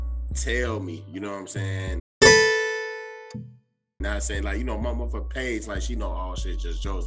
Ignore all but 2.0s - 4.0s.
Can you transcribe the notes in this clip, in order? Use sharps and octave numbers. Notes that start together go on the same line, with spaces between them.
A4 B4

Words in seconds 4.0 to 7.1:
Not saying like, you know, my motherfucker Paige, like she know all shit just jokes,